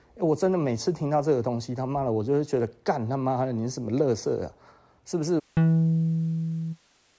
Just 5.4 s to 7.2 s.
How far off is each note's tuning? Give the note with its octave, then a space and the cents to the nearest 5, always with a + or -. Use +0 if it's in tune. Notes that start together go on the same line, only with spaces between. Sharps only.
E3 -20